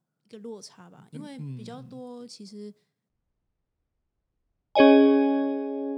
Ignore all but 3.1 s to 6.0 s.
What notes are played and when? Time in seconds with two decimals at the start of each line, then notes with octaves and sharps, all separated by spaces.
4.75 C#4 G#4 C#5 D#5 G#5